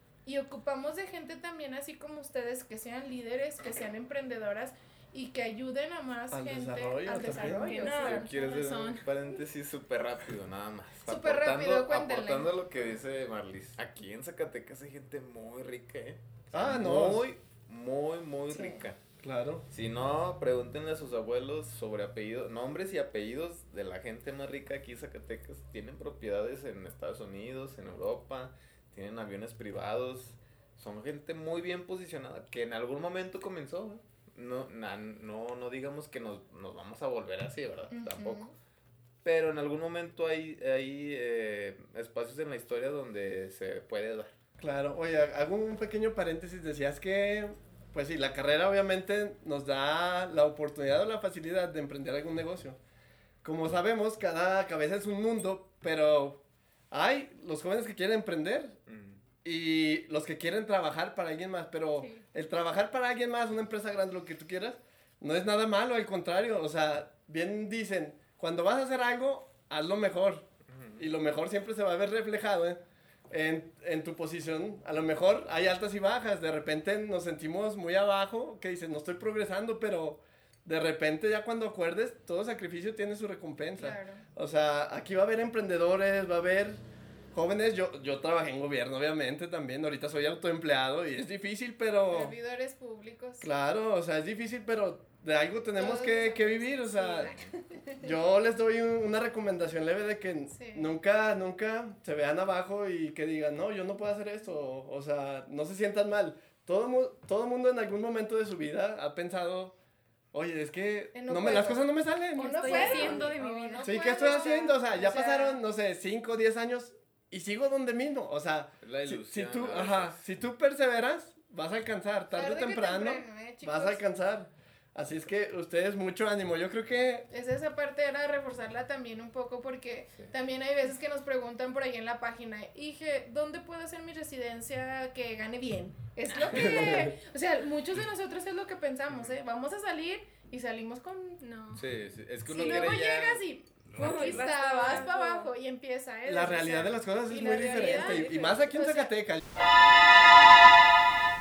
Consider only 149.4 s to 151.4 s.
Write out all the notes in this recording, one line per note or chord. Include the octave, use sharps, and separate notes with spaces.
F5 A5 B5 D#6 A6